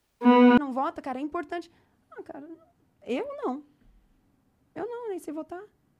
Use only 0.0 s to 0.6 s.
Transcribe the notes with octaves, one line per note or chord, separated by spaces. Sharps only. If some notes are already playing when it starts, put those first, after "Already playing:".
B3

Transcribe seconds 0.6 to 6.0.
não vota, cara? É importante. Ah, cara, eu não. Eu não, nem sei votar.